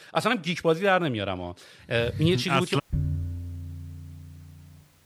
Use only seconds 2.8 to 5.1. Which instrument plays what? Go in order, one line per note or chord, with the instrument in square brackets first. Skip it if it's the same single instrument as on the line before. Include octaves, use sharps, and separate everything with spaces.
[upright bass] F2 D3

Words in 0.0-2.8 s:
اصلا هم geek بازی در نمیارم ها. این یه چیزی بود که.